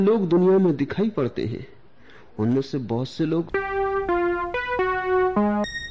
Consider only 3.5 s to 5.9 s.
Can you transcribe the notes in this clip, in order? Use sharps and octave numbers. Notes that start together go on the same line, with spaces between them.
G4
F4
B4
F#4
G#3
A#6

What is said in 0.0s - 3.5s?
लोग दुनिया में दिखाई पड़ते हैं। उनमें से बहुत से लोग